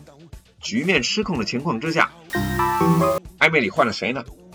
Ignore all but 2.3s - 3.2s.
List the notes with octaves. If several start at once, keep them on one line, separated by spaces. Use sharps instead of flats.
C2 G2 F4 G6 A#6
A5 B5 D6 E6
F2 E3 G4 C#6
E4 G4 C#5 C6 D6 D#6